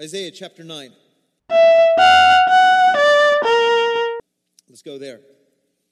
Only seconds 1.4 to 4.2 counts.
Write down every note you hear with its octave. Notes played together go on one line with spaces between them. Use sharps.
E5
F#5 F6
F#5
D5
A#4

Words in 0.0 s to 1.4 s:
Isaiah chapter 9.